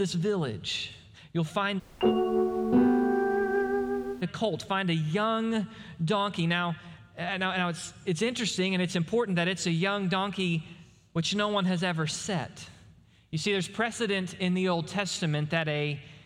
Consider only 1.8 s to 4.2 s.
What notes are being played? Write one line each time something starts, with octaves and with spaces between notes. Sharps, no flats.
A3 F#4 F7
B3 G4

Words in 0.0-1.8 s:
this village. You'll find